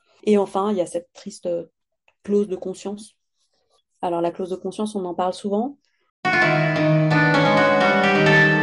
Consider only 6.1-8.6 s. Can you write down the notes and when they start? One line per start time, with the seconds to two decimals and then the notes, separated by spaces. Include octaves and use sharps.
6.25 F#4
6.33 F4
6.41 D#3 E4
6.76 D#3
7.10 B3 D4
7.34 C#4
7.45 G#3
7.57 F#4
7.80 G3 F#4
8.03 G4
8.15 D#3
8.26 A4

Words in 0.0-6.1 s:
Et enfin, il y a cette triste clause de conscience. Alors la clause de conscience, on en parle souvent.